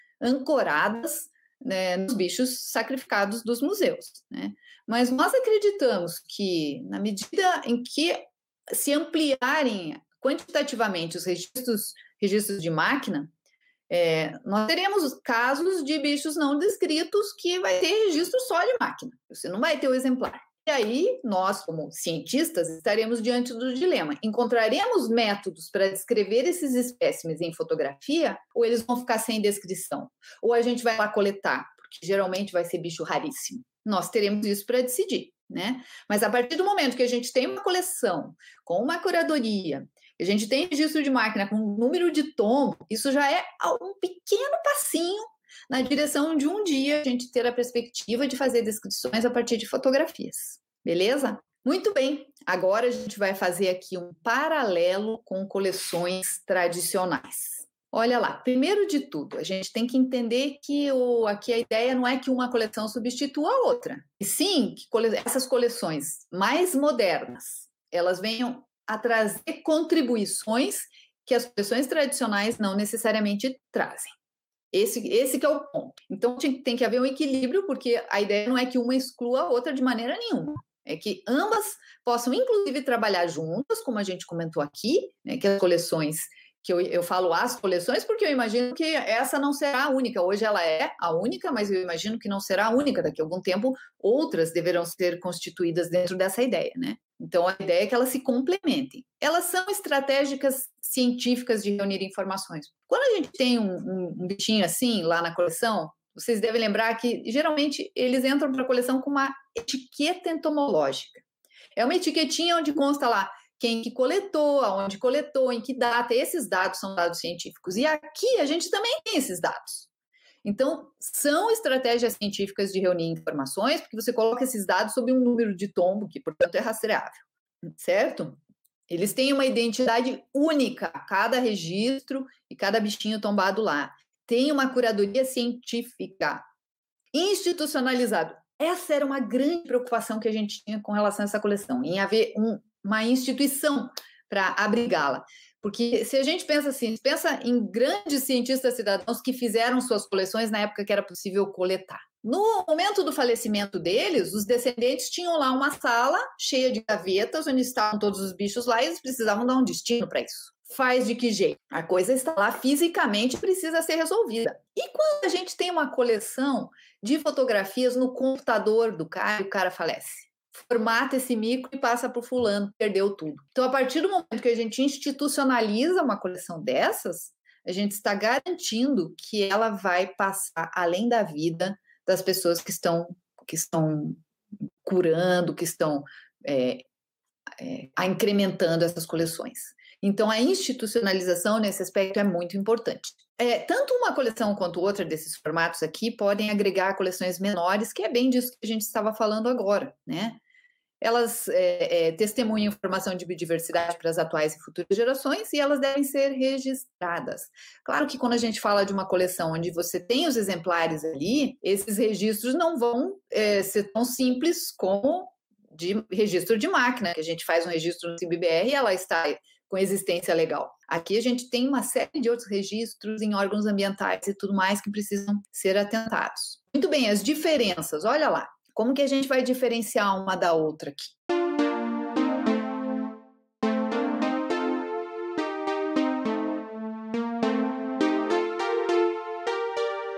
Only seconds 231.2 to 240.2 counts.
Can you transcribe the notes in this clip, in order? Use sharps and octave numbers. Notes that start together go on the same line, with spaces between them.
D4 F4
A#3 D4
C4 D#4
A3 C4
A3 C4
A#3 D4
C4 D#4
F4 A4
D#4 G4
D#4 G4
C4 D#4
A3
A#3
A3 C4
D#4 G4
F4 A4
G4 A#4
F4 A4
G4 A#4
A#4 D5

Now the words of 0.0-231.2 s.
ancoradas né, nos bichos sacrificados dos museus. Né? Mas nós acreditamos que, na medida em que se ampliarem quantitativamente os registros, registros de máquina, é, nós teremos casos de bichos não descritos que vai ter registro só de máquina, você não vai ter o exemplar. E aí, nós, como cientistas, estaremos diante do dilema: encontraremos métodos para descrever esses espécimes em fotografia, ou eles vão ficar sem descrição? Ou a gente vai lá coletar, porque geralmente vai ser bicho raríssimo. Nós teremos isso para decidir. Né? Mas a partir do momento que a gente tem uma coleção com uma curadoria a gente tem registro de máquina com número de tombo, isso já é um pequeno passinho na direção de um dia a gente ter a perspectiva de fazer descrições a partir de fotografias. Beleza? Muito bem, agora a gente vai fazer aqui um paralelo com coleções tradicionais. Olha lá, primeiro de tudo, a gente tem que entender que o, aqui a ideia não é que uma coleção substitua a outra, e sim que cole, essas coleções mais modernas elas venham a trazer contribuições que as coleções tradicionais não necessariamente trazem. Esse, esse que é o ponto. Então tem que haver um equilíbrio, porque a ideia não é que uma exclua a outra de maneira nenhuma. É que ambas possam, inclusive, trabalhar juntas, como a gente comentou aqui, né, que as coleções que eu, eu falo as coleções, porque eu imagino que essa não será a única. Hoje ela é a única, mas eu imagino que não será a única. Daqui a algum tempo, outras deverão ser constituídas dentro dessa ideia, né? Então, a ideia é que elas se complementem. Elas são estratégicas científicas de reunir informações. Quando a gente tem um, um, um bichinho assim lá na coleção, vocês devem lembrar que geralmente eles entram para a coleção com uma etiqueta entomológica. É uma etiquetinha onde consta lá quem que coletou, aonde coletou, em que data. Esses dados são dados científicos. E aqui a gente também tem esses dados. Então, são estratégias científicas de reunir informações, porque você coloca esses dados sob um número de tombo, que, portanto, é rastreável, certo? Eles têm uma identidade única, cada registro e cada bichinho tombado lá. Tem uma curadoria científica institucionalizado. Essa era uma grande preocupação que a gente tinha com relação a essa coleção, em haver um, uma instituição para abrigá-la. Porque se a gente pensa assim, pensa em grandes cientistas cidadãos que fizeram suas coleções na época que era possível coletar. No momento do falecimento deles, os descendentes tinham lá uma sala cheia de gavetas, onde estavam todos os bichos lá, e eles precisavam dar um destino para isso. Faz de que jeito? A coisa está lá fisicamente precisa ser resolvida. E quando a gente tem uma coleção de fotografias no computador do cara e o cara falece? Formata esse micro e passa para o fulano, perdeu tudo. Então, a partir do momento que a gente institucionaliza uma coleção dessas, a gente está garantindo que ela vai passar além da vida das pessoas que estão, que estão curando, que estão é, é, incrementando essas coleções. Então, a institucionalização nesse aspecto é muito importante. É, tanto uma coleção quanto outra desses formatos aqui podem agregar coleções menores, que é bem disso que a gente estava falando agora, né? Elas é, é, testemunham informação de biodiversidade para as atuais e futuras gerações e elas devem ser registradas. Claro que quando a gente fala de uma coleção onde você tem os exemplares ali, esses registros não vão é, ser tão simples como de registro de máquina, que a gente faz um registro no CBBR e ela está com existência legal. Aqui a gente tem uma série de outros registros em órgãos ambientais e tudo mais que precisam ser atentados. Muito bem, as diferenças, olha lá. Como que a gente vai diferenciar uma da outra aqui?